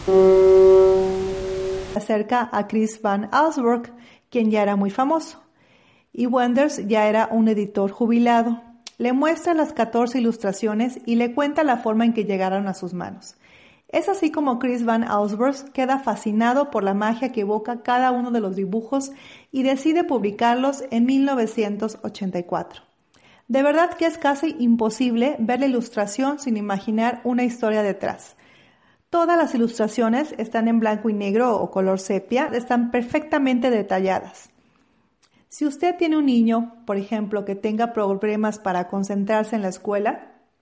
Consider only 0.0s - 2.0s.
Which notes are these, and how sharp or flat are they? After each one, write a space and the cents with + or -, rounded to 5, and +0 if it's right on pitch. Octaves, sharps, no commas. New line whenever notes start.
F#3 +40
F#3 +40